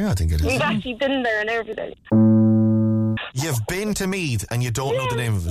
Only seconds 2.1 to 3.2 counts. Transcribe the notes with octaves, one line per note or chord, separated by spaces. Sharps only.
A2